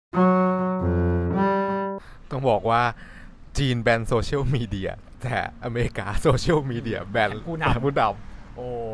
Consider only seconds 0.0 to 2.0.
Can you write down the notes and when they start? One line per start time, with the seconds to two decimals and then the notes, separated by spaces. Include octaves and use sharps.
0.14 F#3
0.80 F2
1.35 G3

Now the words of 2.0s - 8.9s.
ต้องบอกว่าจีนแบนโซเชียลมีเดียแต่อเมริกาโซเชียลมีเดียแบนผู้นำผู้นำโอ้